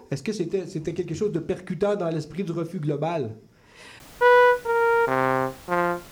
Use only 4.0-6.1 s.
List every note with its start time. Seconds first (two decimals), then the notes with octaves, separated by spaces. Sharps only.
4.22 B4
4.65 A#4
5.07 C3
5.68 F3